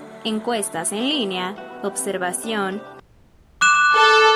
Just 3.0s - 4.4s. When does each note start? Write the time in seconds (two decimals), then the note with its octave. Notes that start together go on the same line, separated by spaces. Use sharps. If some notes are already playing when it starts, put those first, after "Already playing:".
3.61 D6 F#6 E7
3.94 A4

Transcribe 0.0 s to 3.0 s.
Encuestas en línea, observación,